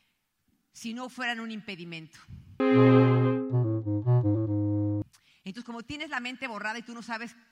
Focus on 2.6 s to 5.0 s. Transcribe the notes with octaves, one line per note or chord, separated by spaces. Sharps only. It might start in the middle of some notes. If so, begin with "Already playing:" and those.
Already playing: C4 G#4 C5
B2
B2
A2
G#2
B2
G#2
A2
G#2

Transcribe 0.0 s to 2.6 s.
Si no fueran un impedimento.